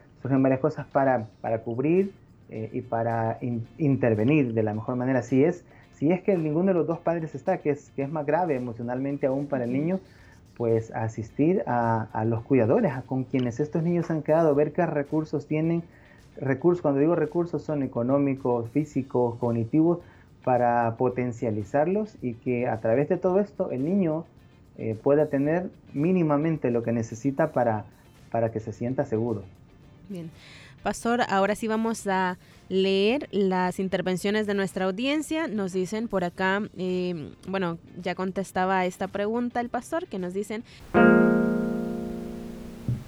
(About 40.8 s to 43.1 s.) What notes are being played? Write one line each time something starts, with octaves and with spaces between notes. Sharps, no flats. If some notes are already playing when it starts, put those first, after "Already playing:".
F3 G#3 A#3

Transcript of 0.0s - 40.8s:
surgen varias cosas para, para cubrir eh, y para intervenir de la mejor manera. Si es, si es que ninguno de los dos padres está, que es, que es más grave emocionalmente aún para el niño, pues asistir a, los cuidadores, a con quienes estos niños han quedado, ver qué recursos tienen. Recursos, cuando digo recursos, son económicos, físicos, cognitivos, para potencializarlos y que a través de todo esto el niño eh, pueda tener mínimamente lo que necesita para, para que se sienta seguro. Bien. Pastor, ahora sí vamos a leer las intervenciones de nuestra audiencia. Nos dicen por acá, eh, bueno, ya contestaba esta pregunta el pastor, que nos dicen